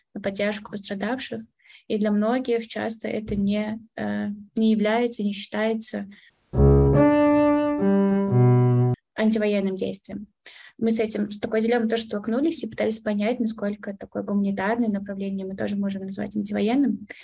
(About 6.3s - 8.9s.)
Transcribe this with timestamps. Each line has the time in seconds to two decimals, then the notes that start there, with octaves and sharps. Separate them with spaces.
6.55 C#2
6.96 D4
7.80 G3
8.30 B2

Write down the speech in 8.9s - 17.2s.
антивоенным действием. Мы с этим, с такой дилеммой тоже столкнулись и пытались понять, насколько такое гуманитарное направление мы тоже можем назвать антивоенным.